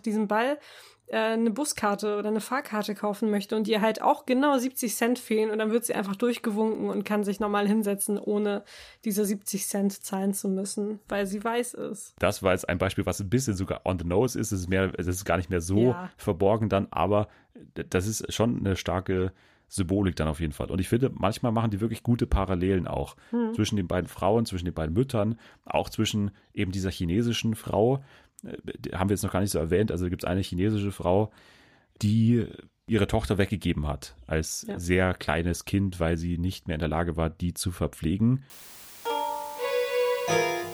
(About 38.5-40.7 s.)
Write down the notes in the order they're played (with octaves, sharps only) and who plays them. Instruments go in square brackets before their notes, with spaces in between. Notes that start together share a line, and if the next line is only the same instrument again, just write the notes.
[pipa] D4 A#4
[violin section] B4 C#5
[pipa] F#3 B3 E4 [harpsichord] F4 G#4 A#4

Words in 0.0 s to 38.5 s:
diesem Ball, äh, eine Buskarte oder eine Fahrkarte kaufen möchte und ihr halt auch genau 70 Cent fehlen und dann wird sie einfach durchgewunken und kann sich normal hinsetzen, ohne diese 70 Cent zahlen zu müssen, weil sie weiß ist. Das war jetzt ein Beispiel, was ein bisschen sogar on the nose ist. Es ist mehr, es ist gar nicht mehr so Ja. verborgen dann, aber das ist schon eine starke Symbolik dann auf jeden Fall. Und ich finde, manchmal machen die wirklich gute Parallelen auch zwischen den beiden Frauen, zwischen den beiden Müttern, auch zwischen eben dieser chinesischen Frau, äh, die haben wir jetzt noch gar nicht so erwähnt. Also gibt es eine chinesische Frau, die ihre Tochter weggegeben hat als Ja. sehr kleines Kind, weil sie nicht mehr in der Lage war, die zu verpflegen.